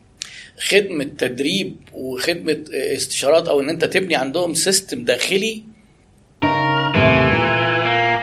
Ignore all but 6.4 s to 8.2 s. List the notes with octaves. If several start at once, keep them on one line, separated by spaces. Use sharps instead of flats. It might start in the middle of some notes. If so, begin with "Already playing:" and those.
C#3 D#4 A#4
D#2 A2 C3 E3
A#2
A#3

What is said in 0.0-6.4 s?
خدمة تدريب وخدمة استشارات أو إن أنت تبني عندهم system داخلي